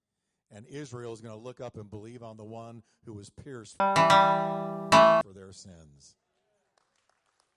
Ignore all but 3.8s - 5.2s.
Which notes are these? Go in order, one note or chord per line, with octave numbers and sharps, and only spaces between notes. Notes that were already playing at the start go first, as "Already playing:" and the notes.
Already playing: G3
E3
G3
E3 A3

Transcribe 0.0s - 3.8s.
and Israel is going to look up and believe on the one who was pierced